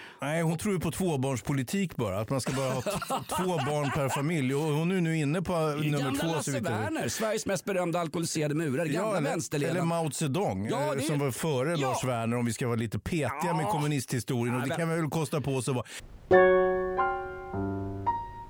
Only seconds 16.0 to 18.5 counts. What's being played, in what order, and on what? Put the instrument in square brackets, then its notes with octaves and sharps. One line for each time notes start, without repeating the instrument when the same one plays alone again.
[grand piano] F#3 F#5 A6 [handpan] F#4 C#5
[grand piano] G5 C6 F6
G2
A#5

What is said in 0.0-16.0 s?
Nej, hon tror ju på tvåbarnspolitik bara. Att man ska bara ha två barn per familj. Och hon är nu inne på nummer Gamla två. Lasse. Werner, Sveriges mest berömda alkoholiserade murare. Gamla Ja, eller, vänsterledaren. eller Mao Zedong Ja, eh, är- som var före Ja. Lars Werner om vi ska vara lite petiga med kommunisthistorien. Och det kan vi väl kosta på oss att vara.